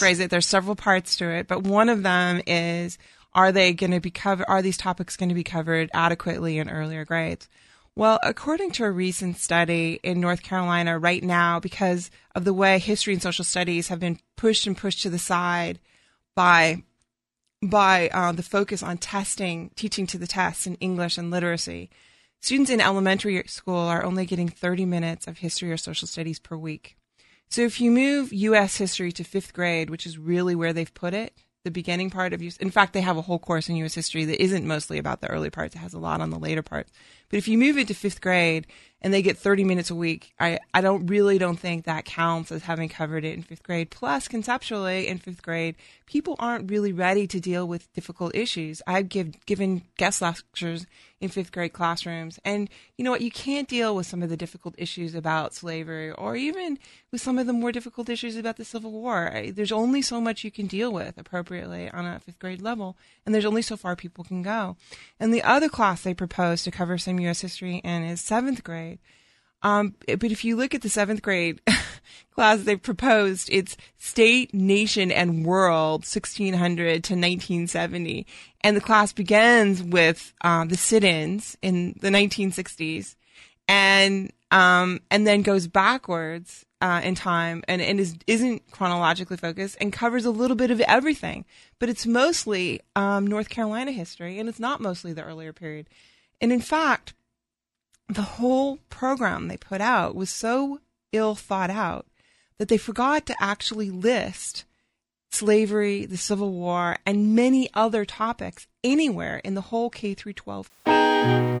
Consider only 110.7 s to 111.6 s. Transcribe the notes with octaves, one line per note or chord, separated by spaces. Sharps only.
B3 D#4 G#4 G5 A#5 E7
B2